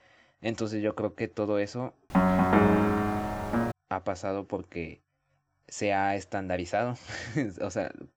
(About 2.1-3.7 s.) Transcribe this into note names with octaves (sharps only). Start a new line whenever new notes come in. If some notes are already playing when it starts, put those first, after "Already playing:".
F#2
F#2
G#2
A#2